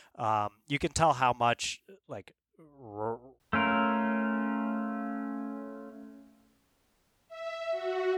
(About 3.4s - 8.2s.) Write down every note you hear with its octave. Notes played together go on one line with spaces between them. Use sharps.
A3 C#4 F4 A#4
E5
F#4